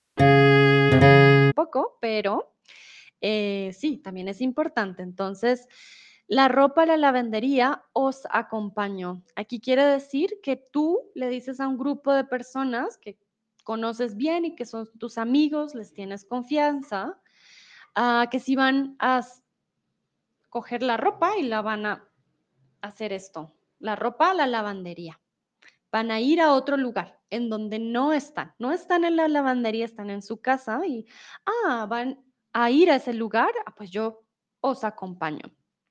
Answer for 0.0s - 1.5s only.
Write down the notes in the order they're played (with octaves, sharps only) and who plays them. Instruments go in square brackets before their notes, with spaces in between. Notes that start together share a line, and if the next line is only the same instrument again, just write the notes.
[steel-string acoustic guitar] C#3 [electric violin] G#4
[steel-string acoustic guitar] C3
[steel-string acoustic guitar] C#3 [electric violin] G#4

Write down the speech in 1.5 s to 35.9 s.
poco, pero eh, sí, también es importante. Entonces, la ropa a la lavandería os acompaño. Aquí quiere decir que tú le dices a un grupo de personas que conoces bien y que son tus amigos, les tienes confianza, que si van a coger la ropa y la van a hacer esto. La ropa a la lavandería. Van a ir a otro lugar en donde no están. No están en la lavandería, están en su casa y, ah, van a ir a ese lugar, ah, pues yo os acompaño.